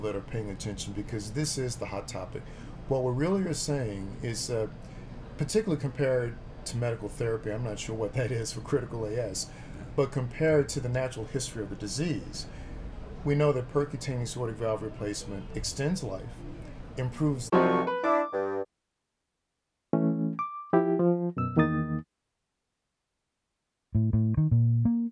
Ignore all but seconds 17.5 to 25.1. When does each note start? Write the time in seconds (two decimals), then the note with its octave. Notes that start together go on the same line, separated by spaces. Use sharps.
17.52 C2 F3 F#3 C4 D#4 C#6
17.87 B4
18.04 D4 E4 D6
18.33 G2
19.93 E3 A3 C#4
20.39 D6
20.73 F3 E4 G4
20.99 F3
21.37 F#2 B2 E6
21.56 E2 D#3 A#3 D#4 D#6 A6
23.95 A2
24.13 A2
24.37 D#3
24.51 A#2
24.85 A#3